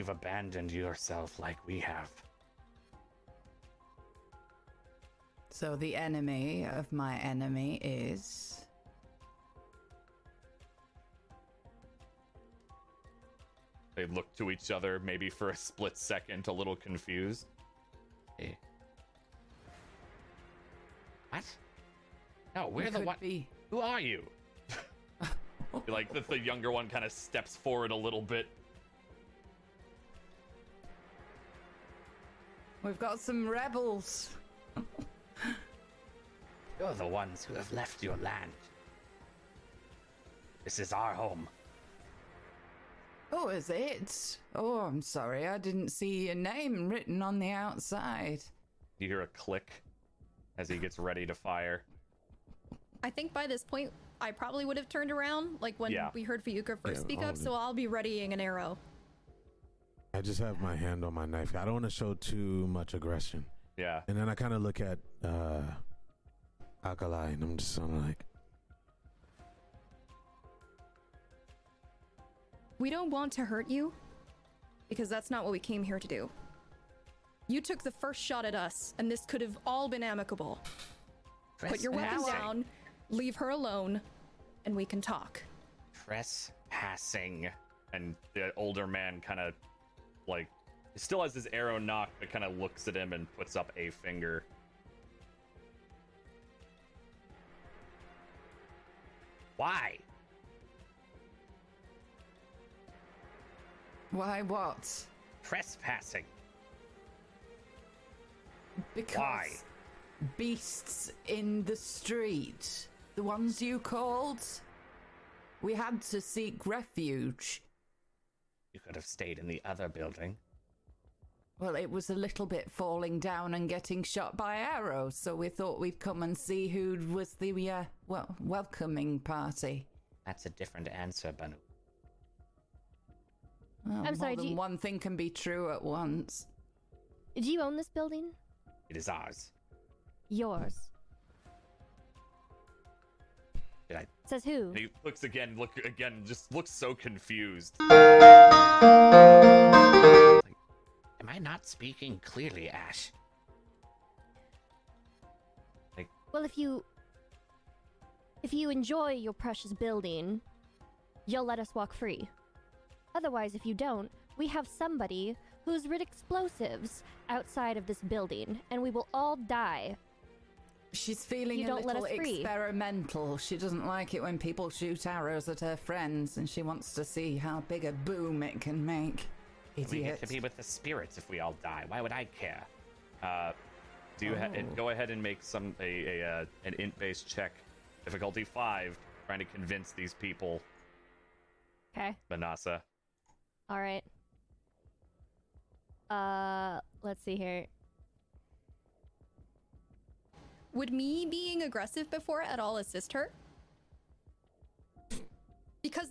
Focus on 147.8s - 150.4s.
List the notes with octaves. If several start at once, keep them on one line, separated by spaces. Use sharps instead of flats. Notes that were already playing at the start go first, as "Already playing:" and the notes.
Already playing: D#4
D#3 F5
D#4 F5
D#4 D#5
A#3
F3
A#3
D#4 C5
G4
D#3
G4